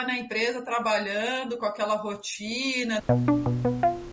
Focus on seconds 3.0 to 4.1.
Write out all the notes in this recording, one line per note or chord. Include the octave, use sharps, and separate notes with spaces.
B2
D4
B2
B3
F4